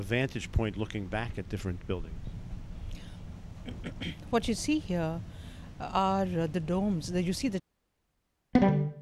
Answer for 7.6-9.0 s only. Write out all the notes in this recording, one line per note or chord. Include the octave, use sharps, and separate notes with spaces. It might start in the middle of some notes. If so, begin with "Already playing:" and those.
B3
G3
D3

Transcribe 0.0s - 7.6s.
vantage point looking back at different buildings. What you see here are uh, the domes. You see the